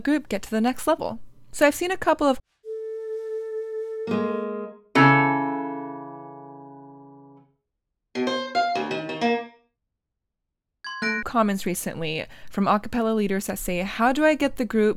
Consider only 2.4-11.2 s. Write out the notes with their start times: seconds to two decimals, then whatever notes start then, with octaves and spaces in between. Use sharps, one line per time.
2.65 A4
4.07 G#3 A#3
4.95 C#3 E3 A4
8.15 B2
8.27 C5
8.55 F5
8.75 D2
8.91 D#3
9.09 D#3
9.21 A#3
10.84 C6 G#6
11.02 A3 F#6 A#6 D7